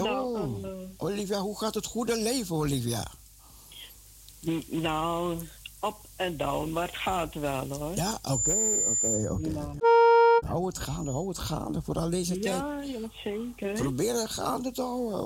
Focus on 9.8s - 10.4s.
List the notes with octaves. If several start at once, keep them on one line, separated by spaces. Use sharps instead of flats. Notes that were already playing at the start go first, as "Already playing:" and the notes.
A#4